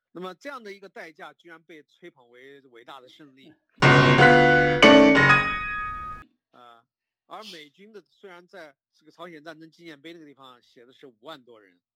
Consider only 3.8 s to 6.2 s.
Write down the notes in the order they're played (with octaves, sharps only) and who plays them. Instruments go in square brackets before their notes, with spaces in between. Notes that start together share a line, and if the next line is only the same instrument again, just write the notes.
[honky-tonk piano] G1 C#2 B2
D2 B3 F4 F#6 B6
D#3 A3 C#4 D5 C#7 F#7
F#1 A#6
D#6 G#6 D#7